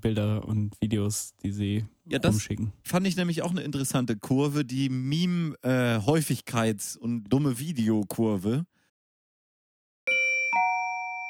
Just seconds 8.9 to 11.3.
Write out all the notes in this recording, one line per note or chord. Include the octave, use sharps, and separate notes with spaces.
C5 D7 F#7
F#5 A#5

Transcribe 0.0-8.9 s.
Bilder und Videos, die sie Ja, das- rumschicken. Fand ich nämlich auch eine interessante Kurve, die Meme-Häufigkeits- und dumme Videokurve.